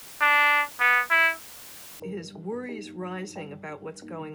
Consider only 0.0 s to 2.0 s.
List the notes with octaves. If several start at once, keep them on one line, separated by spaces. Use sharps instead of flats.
D4
B3
E4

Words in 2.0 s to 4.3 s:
his worries rising about what's going